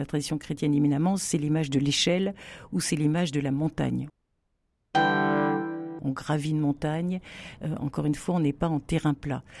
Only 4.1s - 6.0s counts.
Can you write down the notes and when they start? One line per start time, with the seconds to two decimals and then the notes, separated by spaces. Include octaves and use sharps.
4.95 D3 E3 G3 G5